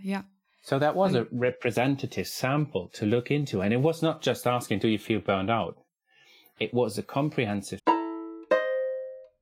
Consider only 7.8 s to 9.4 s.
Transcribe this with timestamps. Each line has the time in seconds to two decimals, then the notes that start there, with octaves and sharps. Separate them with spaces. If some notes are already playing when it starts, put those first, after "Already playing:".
7.87 E4 A4 A#5
8.51 C5 D#5